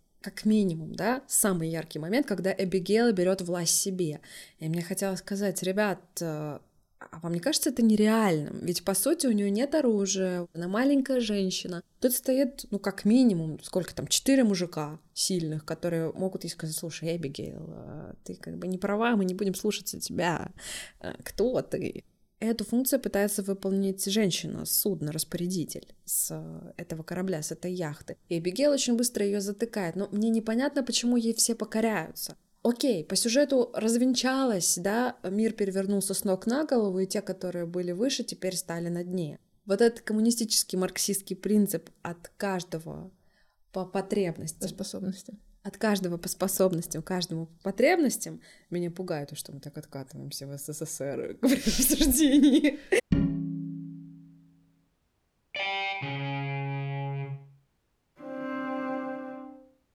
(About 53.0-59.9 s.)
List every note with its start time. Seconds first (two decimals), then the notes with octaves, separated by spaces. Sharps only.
53.12 E3 G3 C#4
55.56 D5 G5
56.02 C#3
58.21 C4 D4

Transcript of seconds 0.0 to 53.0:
как минимум, да, самый яркий момент, когда Эбигейл берет власть себе. И мне хотелось сказать, ребят, э, а вам не кажется это нереальным? Ведь, по сути, у нее нет оружия, она маленькая женщина. Тут стоит, ну, как минимум, сколько там, четыре мужика сильных, которые могут ей сказать, слушай, Эбигейл, э, ты как бы не права, мы не будем слушаться тебя. Э, кто ты? Эту функцию пытается выполнить женщина, судно, распорядитель с э, этого корабля, с этой яхты. И Эбигейл очень быстро ее затыкает, но мне непонятно, почему ей все покоряются. Окей, по сюжету развенчалось, да, мир перевернулся с ног на голову, и те, которые были выше, теперь стали на дне. Вот этот коммунистический марксистский принцип от каждого по потребности. По способности от каждого по способностям, каждому по потребностям, меня пугает то, что мы так откатываемся в СССР при обсуждении.